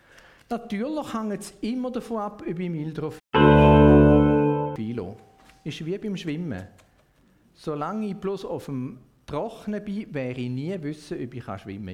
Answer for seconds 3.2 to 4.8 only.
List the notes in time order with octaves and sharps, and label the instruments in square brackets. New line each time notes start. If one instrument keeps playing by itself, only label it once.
[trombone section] D2 [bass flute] D3 [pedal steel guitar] A4 B4 C5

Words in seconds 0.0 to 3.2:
Natürlich hängt es immer davon ab, ob ich mich drauf.